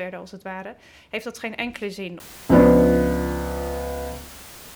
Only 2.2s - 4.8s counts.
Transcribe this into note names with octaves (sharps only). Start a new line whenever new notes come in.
C#2 F3 B3 D4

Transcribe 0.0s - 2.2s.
werden, als het ware, heeft dat geen enkele zin.